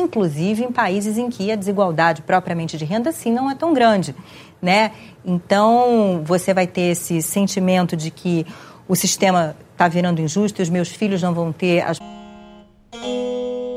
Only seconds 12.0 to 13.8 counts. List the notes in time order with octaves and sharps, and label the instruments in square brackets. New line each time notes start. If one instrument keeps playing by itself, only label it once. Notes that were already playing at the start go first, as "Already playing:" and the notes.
Already playing: [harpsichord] F3 G#3
A#3
G#3 B3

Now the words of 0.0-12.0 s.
inclusive em países em que a desigualdade propriamente de renda, sim, não é tão grande. Né? Então, você vai ter esse sentimento de que o sistema está virando injusto e os meus filhos não vão ter as